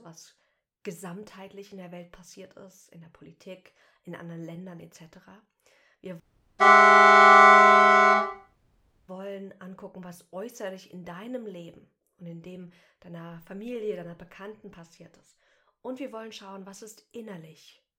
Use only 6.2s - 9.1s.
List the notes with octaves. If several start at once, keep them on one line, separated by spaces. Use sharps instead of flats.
G#3 G4 E5 F#5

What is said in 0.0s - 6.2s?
was gesamtheitlich in der Welt passiert ist, in der Politik, in anderen Ländern etc. Wir